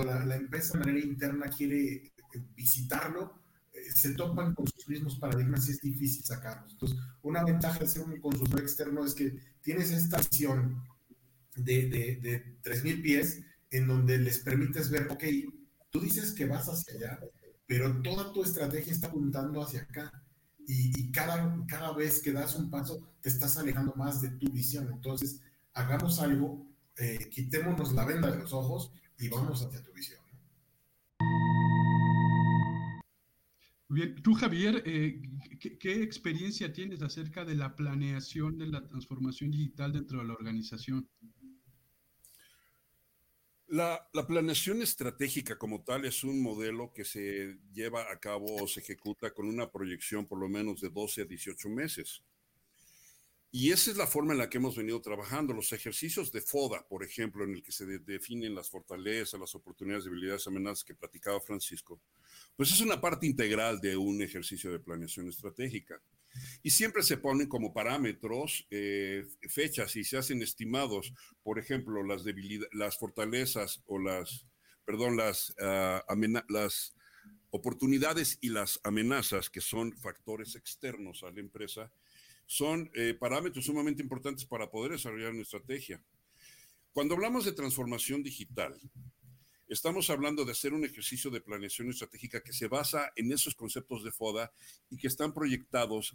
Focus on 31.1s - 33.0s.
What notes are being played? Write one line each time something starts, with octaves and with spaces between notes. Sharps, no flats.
A#2 E3 A#5